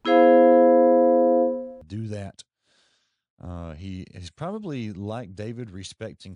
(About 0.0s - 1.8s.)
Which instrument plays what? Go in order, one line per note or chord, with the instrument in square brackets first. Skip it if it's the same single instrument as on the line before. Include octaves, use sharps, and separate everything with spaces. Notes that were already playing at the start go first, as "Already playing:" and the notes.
[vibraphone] B3 E4 G#4 C5 F5 B5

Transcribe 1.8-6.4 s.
do that. Uh, he is probably like David respecting